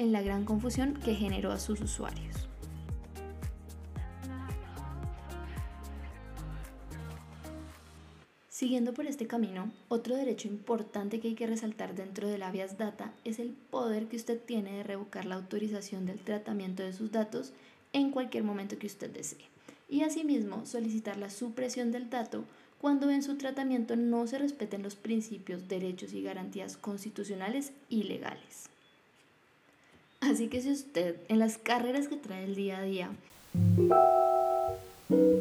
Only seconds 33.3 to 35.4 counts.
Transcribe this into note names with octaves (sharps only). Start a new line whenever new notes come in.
G#2 F3
F4 G4
F#4 A#4 E5 F#5 G5 E6
F#3 C#4 D#4 A#4 B4